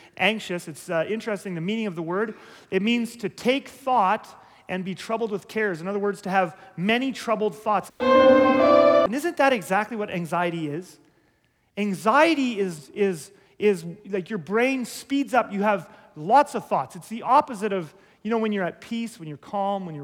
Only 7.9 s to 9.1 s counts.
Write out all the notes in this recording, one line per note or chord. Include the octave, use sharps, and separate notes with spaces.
B3 C5
D4
C4
C4
E4 D5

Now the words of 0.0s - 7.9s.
anxious. It's uh, interesting, the meaning of the word. It means to take thought and be troubled with cares. In other words, to have many troubled thoughts.